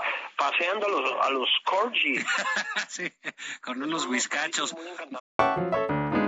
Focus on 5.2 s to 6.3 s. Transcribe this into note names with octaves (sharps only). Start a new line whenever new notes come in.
E5 F#5 G5 A5 C#6 D6
F3 F#3
A4 C#5 E5
D2 D4
G#3 B3 D4 D#4 F4